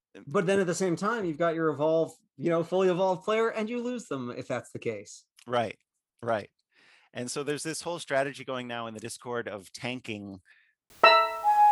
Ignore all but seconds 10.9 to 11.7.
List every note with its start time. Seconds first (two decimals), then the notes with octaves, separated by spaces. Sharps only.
11.04 E5 A#5 E6
11.44 G#5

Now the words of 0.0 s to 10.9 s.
But then at the same time, you've got your evolved, you know, fully evolved player, and you lose them if that's the case. Right, right. And so there's this whole strategy going now in the Discord of tanking